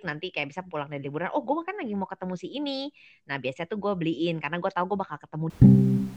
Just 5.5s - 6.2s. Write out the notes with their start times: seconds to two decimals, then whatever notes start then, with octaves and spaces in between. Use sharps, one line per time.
5.62 C3 G3 C4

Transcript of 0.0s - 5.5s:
nanti kayak bisa pulang dari liburan, oh gue kan lagi mau ketemu si ini, nah biasanya tuh gue beliin karena gue tahu gue bakal ketemu